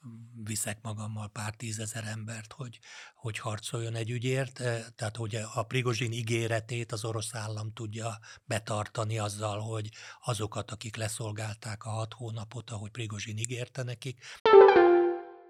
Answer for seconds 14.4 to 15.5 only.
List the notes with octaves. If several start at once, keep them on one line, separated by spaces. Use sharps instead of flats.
A4
G4
B4
G5
F4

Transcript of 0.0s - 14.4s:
viszek magammal pár tízezer embert, hogy, hogy harcoljon egy ügyért. Tehát, hogy a Prigozsin ígéretét az orosz állam tudja betartani azzal, hogy azokat, akik leszolgálták a hat hónapot, ahogy Prigozsin ígérte nekik,